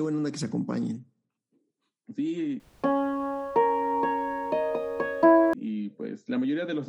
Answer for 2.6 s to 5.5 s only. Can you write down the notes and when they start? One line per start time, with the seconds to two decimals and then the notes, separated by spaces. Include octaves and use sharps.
2.84 C#4
3.56 A#4
4.03 C#5
4.52 D#5
4.75 D#6
5.00 C#5
5.23 E4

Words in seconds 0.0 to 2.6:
buena onda que se acompañen. Sí,